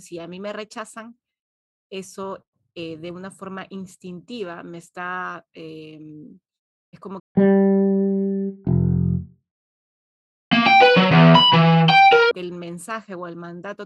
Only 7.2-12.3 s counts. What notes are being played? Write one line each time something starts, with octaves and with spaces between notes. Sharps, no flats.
G3
F1
A#3
G5
B4
F#3
E2
B5
E3
G5
A#4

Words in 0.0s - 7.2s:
si a mí me rechazan, eso eh, de una forma instintiva me está, em, es como